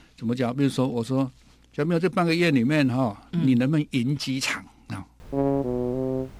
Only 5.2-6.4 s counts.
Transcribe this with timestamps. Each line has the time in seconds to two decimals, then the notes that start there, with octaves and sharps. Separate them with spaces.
5.33 C#3
5.64 B2
5.94 C3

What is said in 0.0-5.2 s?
怎么教？比如说我说，小朋友这半个月里面哈，你能不能赢几场啊？